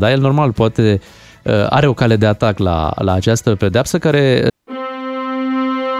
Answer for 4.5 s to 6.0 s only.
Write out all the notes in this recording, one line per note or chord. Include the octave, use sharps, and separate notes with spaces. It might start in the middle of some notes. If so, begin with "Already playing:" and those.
C4